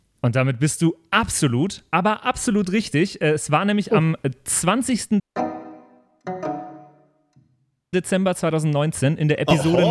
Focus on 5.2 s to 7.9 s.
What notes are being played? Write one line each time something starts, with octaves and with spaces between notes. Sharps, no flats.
G3 B3 C4 D#4
F#3
D3 D#4